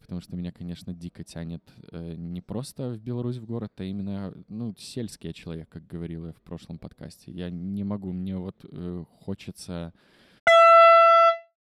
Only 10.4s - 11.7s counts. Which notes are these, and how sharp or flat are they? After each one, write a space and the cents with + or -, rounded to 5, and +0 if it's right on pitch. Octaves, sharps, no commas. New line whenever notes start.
E5 +25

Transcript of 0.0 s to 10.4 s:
потому что меня, конечно, дико тянет э, не просто в Беларусь в город, а именно, ну, сельский человек, как говорил я в прошлом подкасте. Я не могу, мне вот э, хочется